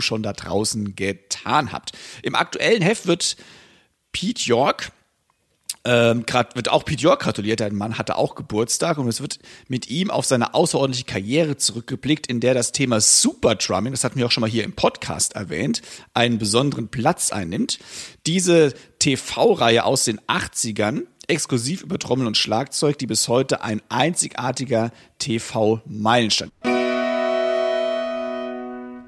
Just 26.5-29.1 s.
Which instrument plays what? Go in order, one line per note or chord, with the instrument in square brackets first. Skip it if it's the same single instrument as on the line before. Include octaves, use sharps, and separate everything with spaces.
[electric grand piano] B3 F#4 D7 [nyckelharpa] D#5 E5